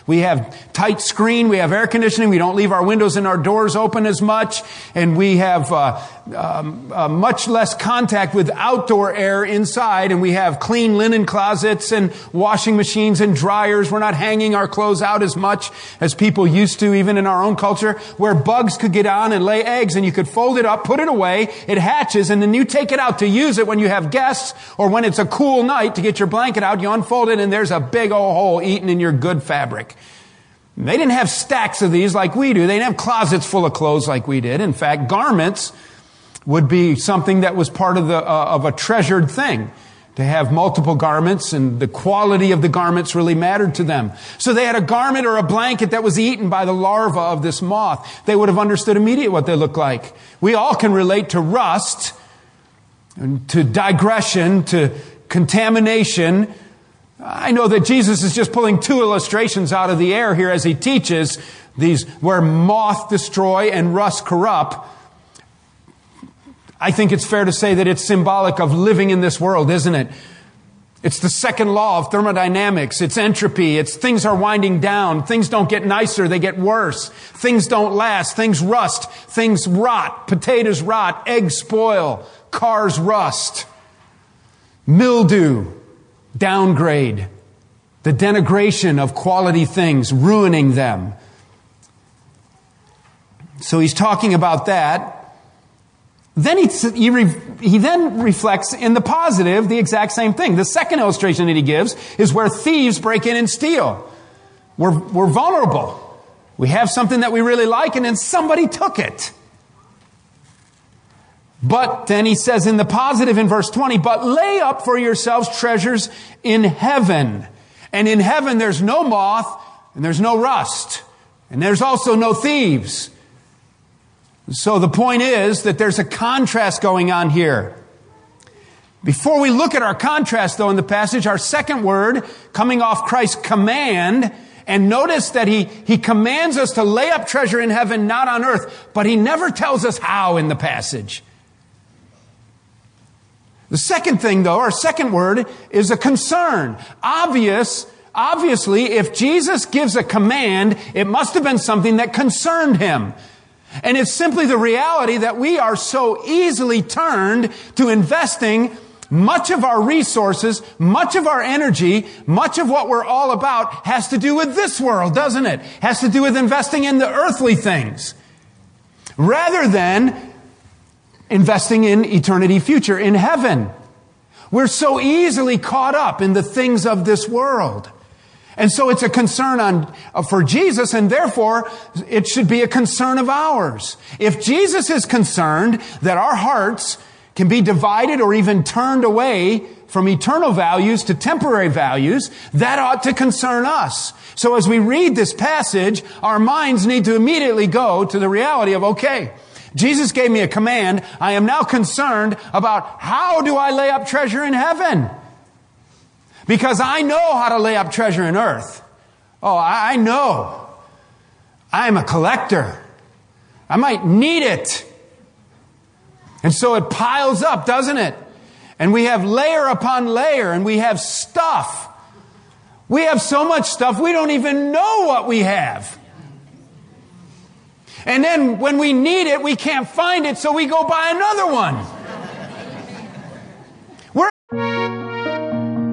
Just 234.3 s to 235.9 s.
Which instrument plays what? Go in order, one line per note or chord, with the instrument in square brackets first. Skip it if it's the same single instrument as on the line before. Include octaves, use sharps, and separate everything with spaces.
[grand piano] A#2 [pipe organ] A#4 C#5
[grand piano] F#4
[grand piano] A#3 [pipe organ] A#4
[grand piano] D#4
A#2
A#2